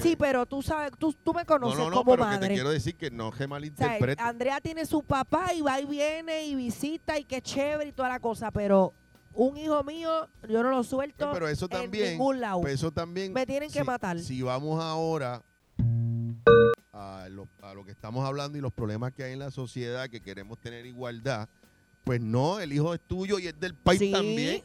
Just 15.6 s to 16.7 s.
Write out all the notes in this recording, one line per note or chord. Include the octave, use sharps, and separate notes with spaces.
A#2
D#1 A3 A#4 D6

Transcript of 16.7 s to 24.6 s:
a lo, a lo que estamos hablando y los problemas que hay en la sociedad, que queremos tener igualdad, pues no, el hijo es tuyo y es del país Sí, también.